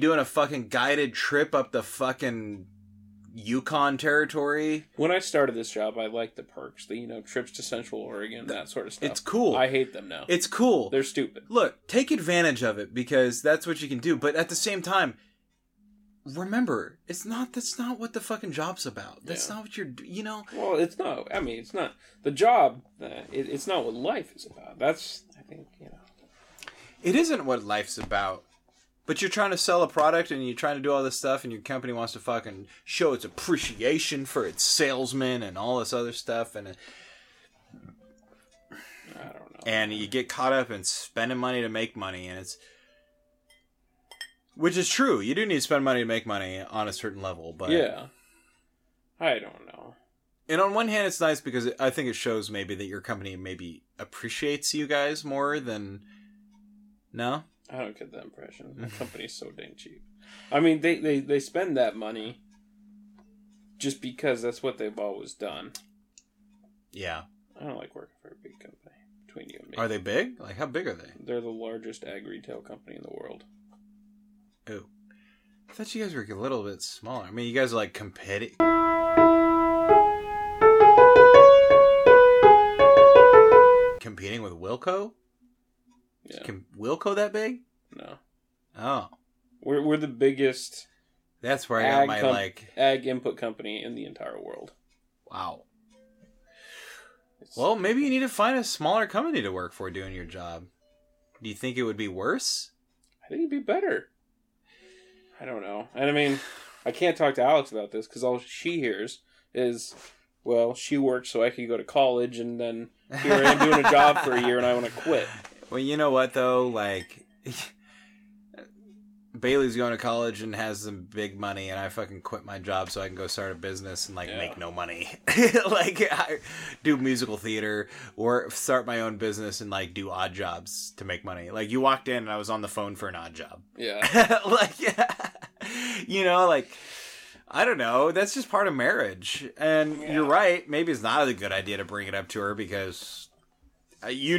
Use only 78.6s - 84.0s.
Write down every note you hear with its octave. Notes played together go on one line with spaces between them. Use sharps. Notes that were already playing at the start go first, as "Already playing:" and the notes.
Already playing: E4
E4
G#4
A4
G#4
B4
B4
C#5
C#5
B4
G#4
C#5
C#5
B4
A4
B4